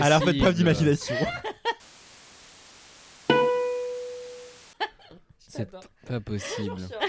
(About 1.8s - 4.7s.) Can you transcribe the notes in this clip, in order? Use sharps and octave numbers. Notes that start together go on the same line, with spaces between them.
B4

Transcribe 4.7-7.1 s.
C'est. Pas possible.